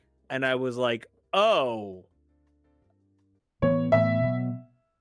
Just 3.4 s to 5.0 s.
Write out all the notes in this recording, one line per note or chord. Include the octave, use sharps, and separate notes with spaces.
A2 E3 B3 C#5
A2 E3 B3 E5
B2 F#3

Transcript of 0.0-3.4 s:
And I was like, "Oh,